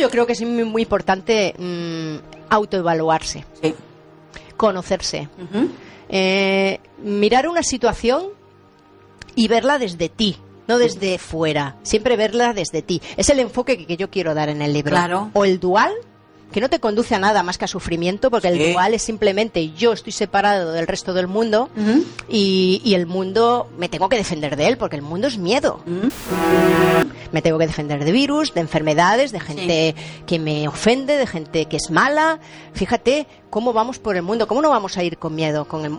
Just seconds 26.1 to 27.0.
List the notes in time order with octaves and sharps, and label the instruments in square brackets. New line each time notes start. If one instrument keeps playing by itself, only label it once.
[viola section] E3 [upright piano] F#3
[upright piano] F#3
F#4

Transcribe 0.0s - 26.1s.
yo creo que es muy, muy importante mm, autoevaluarse, Sí. conocerse. Eh, mirar una situación y verla desde ti, no desde fuera. Siempre verla desde ti. Es el enfoque que, yo quiero dar en el libro. Claro. O el dual, que no te conduce a nada más que a sufrimiento, porque Sí. el dual es simplemente yo estoy separado del resto del mundo y, y el mundo me tengo que defender de él, porque el mundo es miedo.